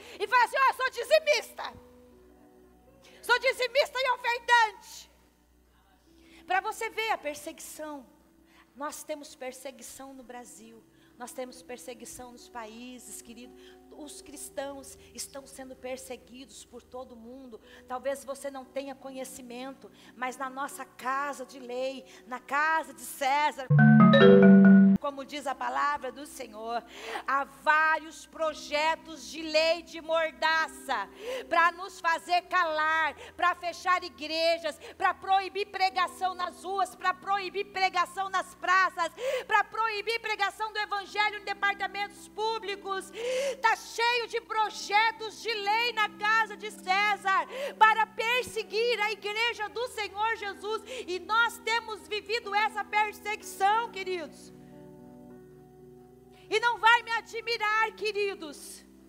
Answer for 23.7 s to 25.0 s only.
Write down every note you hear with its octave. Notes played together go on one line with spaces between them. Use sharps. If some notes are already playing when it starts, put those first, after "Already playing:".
Already playing: D3
A3
F#3
C#5
G3 G4 B4
G3
G3